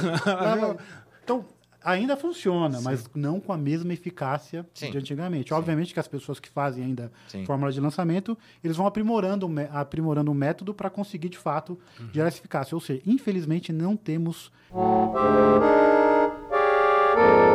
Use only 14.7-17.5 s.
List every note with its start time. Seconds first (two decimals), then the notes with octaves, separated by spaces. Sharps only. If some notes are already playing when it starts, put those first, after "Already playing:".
14.73 A2 F#3
15.14 D2 G#2 G4 C5 E5
15.59 D4 D#4 G#4 A#4
16.52 G4 G#4 C#5 D5 F5
17.15 F2 G#2 A#3 A4 A#4 D5